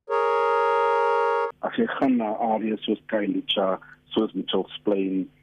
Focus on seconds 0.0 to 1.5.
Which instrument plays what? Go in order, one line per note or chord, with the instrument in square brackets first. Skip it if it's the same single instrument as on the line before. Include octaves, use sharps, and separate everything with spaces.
[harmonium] G#4 A#4 C#5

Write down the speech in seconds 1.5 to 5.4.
as jy gaan na areas soos Kailicha, soos Mitchells Plain,